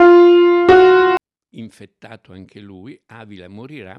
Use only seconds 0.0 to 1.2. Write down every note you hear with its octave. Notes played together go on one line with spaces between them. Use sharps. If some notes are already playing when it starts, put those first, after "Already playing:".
Already playing: F4
F#4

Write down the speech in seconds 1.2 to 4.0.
infettato anche lui, Avila morirà